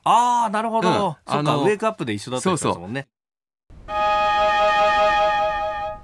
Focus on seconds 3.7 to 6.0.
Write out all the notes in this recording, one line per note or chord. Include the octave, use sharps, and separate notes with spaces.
D#5 G#5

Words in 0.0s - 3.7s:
ああ、なるほど。うん、あの、ウェイクアップで一緒だったんですもんね。